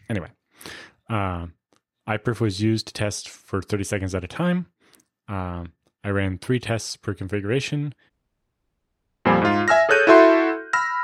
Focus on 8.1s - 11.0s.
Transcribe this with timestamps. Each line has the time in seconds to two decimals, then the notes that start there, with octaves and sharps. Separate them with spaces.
9.25 F2 A#2 G3 C5 G#5
9.42 G#2 F4
9.68 E5 G#5 E6 F6 A#6
9.89 G#4 A4 C#5 F#6 G6 D#7
10.07 E4 F#4 A4 E5 C6
10.73 B5 E6 F6 A#6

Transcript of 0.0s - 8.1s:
anyway, uh, iPerf was used to test for 30 seconds at a time. Um, I ran three tests per configuration